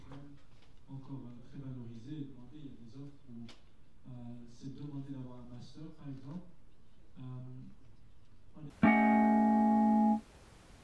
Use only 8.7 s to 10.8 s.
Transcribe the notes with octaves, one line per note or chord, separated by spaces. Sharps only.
A3 C#4 G4 D#5 F#5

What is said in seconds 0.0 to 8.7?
quand même encore euh, très valorisés. Il y a des offres où euh, c'est demandé d'avoir un master, par exemple. Euh, en